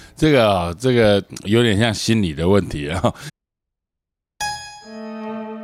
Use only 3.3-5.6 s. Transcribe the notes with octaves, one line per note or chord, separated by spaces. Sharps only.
G#5
A3 D#5